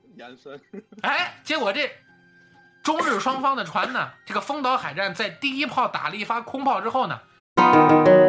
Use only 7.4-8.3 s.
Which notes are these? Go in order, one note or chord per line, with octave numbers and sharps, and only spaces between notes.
B3 D#4 F4
D#3
D#3
F#3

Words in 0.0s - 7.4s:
眼神。哎，结果这中日双方的船呢，这个丰岛海战在第一炮打了一发空炮之后呢，